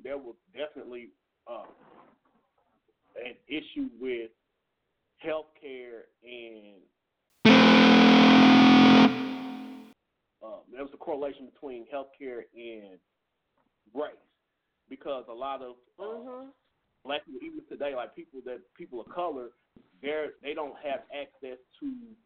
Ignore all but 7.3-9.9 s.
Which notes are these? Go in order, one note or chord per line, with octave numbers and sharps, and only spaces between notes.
A3 C4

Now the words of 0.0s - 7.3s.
There was definitely uh, an issue with healthcare and